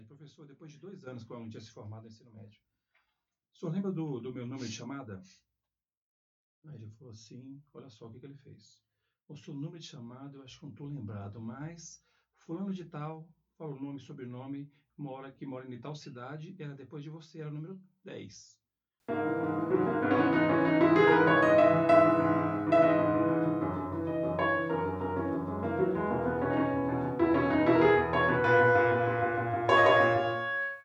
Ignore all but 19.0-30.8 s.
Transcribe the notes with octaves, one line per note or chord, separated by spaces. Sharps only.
G#2 A#3
E3
G#2
E3
G#2 F#3
G#2 A#3
G#2 B3
C#4
E3 B3
G#2 D#4
E3 C#4
E3 D#4
G#2 E4
E3 G#4
A#4
G#2 B4
E3 C#5
G#2 D#5
E3 E5
E3
G#2 E5
E3
G#2
G#2
G#2
E3
E5
G#2 D#5
G#2
E3
G#2
E3
F#2
F#2
E3
E3 D#5
F#2
E3 C#5
E3
F#2 A#4
F#2
F#2 A#4
E3 C#4
F#2
F#2 G#3
E3 A#3
E3 F#3
E2 G#3
B2 A#3
E2 B3
B2 C#4
D#4
B2 C#4
E2
B2
B2
E2 E4
B2 C#4
E2 D#4
B2 E4
A#4
E2 G#4
E2
B2 C#5
B2 B4
A#2 B4
A#2
A#2
A#2
A#2
A#2
A#2
A#2
A#2 C#5
D#5
A#2 C#5
A#2
A#2